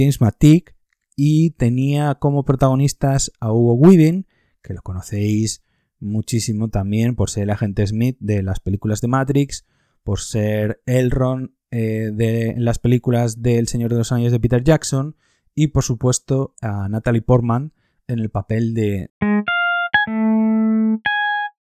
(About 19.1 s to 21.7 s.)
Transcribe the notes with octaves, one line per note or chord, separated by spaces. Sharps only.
G#3
F5
G#5
A3
G#5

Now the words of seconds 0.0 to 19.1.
James McTeague y tenía como protagonistas a Hugo Weaving, que lo conocéis muchísimo también por ser el agente Smith de las películas de Matrix, por ser Elrond eh, de las películas de El Señor de los Años de Peter Jackson y por supuesto a Natalie Portman en el papel de,